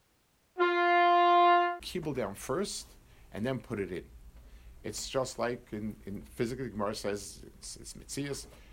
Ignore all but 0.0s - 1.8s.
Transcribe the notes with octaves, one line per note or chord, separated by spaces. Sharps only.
F4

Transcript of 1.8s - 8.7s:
kibble down first and then put it in. It's just like in, in physically, Gemara says, it's, it's mitzias,